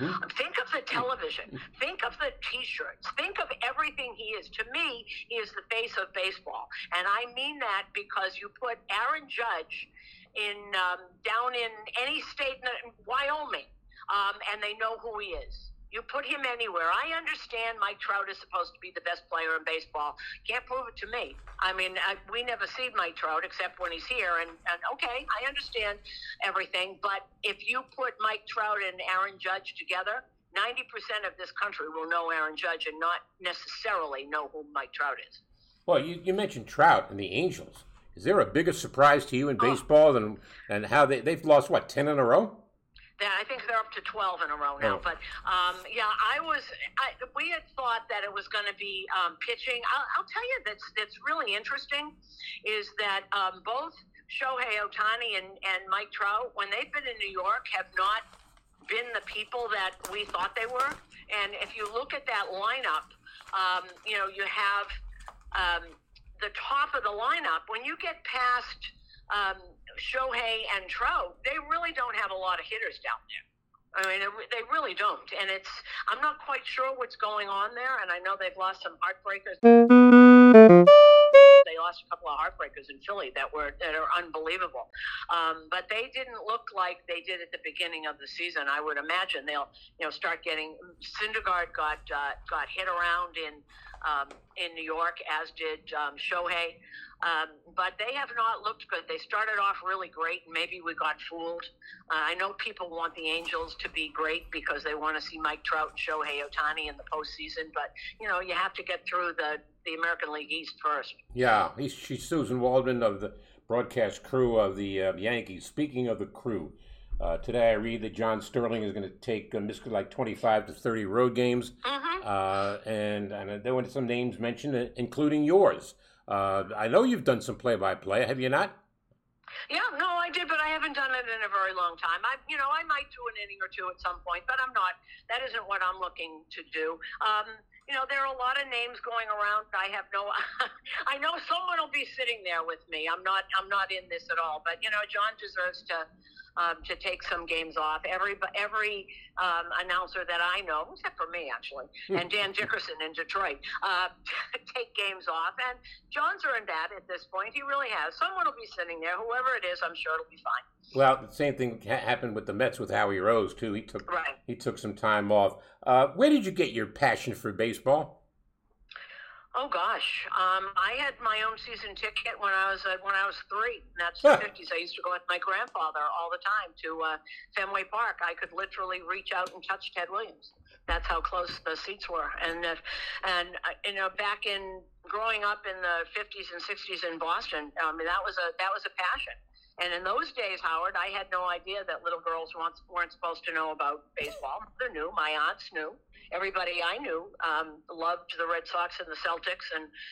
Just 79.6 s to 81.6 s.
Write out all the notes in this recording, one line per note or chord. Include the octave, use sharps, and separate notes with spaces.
A#3
B3
B3
A3
F3
D5
C#5